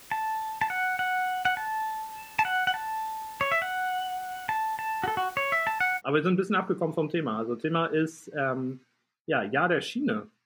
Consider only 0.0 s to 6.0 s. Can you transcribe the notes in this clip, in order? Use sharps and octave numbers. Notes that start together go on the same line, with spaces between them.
A5
A5
F#5
F#5
F#5
A5
A5
F#5
F#5
A5
C#5
E5
F#5
A5
A5
F#4
A4
F#4
C#5
E5
A5
F#5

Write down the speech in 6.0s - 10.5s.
Aber wir sind ein bisschen abgekommen vom Thema. Also Thema ist, ähm, ja, Jahr der Schiene.